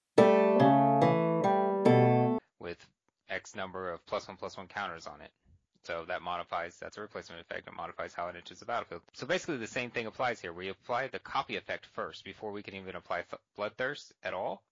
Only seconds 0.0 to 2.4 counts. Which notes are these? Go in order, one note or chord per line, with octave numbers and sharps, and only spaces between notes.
G3 A3 A4
C#3
E3
G3
B2 A3 A4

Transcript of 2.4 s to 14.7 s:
with X number of plus one plus one counters on it. So that modifies, that's a replacement effect. It modifies how it enters the battlefield. So basically the same thing applies here. We apply the copy effect first before we can even apply th- Bloodthirst at all.